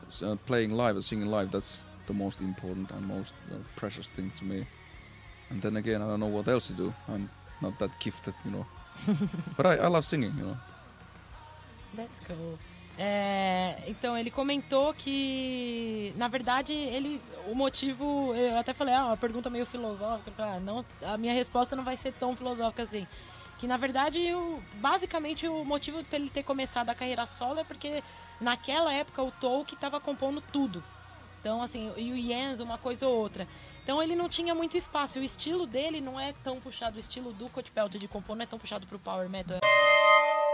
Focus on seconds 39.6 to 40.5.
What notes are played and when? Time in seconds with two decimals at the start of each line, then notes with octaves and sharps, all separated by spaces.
39.62 D4 D#5 C6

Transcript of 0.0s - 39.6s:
uh, playing live and singing live, that's the most important and most uh, precious thing to me. And then again, I don't know what else to do. I'm not that gifted, you know. but I, I love singing, you know. That's cool. É, então ele comentou que, na verdade, ele o motivo, eu até falei, ah, uma pergunta meio filosófica, ah, não, a minha resposta não vai ser tão filosófica assim. Que na verdade, basicamente, o motivo para ele ter começado a carreira solo é porque naquela época o Tolkien estava compondo tudo. Então, assim, e o Jens, uma coisa ou outra. Então ele não tinha muito espaço. O estilo dele não é tão puxado, o estilo do Cotpelt de compor não é tão puxado pro power metal, é